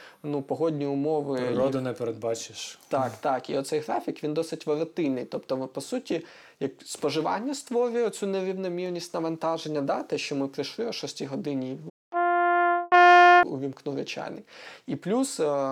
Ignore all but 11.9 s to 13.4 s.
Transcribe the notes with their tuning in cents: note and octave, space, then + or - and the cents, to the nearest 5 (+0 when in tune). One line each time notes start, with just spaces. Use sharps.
F4 +0
F4 +25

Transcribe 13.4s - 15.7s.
увімкнули чайник. І плюс е,